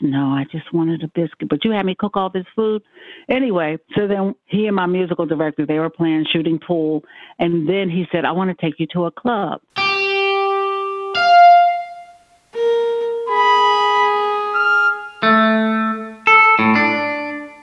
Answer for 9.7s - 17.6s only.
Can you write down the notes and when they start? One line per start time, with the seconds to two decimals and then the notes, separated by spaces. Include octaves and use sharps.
9.78 G4
11.15 F5
12.54 A#4
13.29 G#4 B5
14.55 F6
15.23 A3
16.27 A4
16.59 A2
16.75 D4